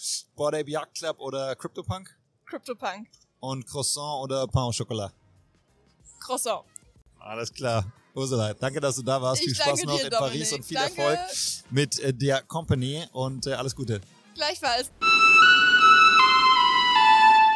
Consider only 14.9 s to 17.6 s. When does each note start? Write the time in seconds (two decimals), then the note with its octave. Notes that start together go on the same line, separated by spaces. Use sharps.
15.03 E6
15.42 F#6
15.81 E6
16.19 C6
16.57 B5
16.95 A5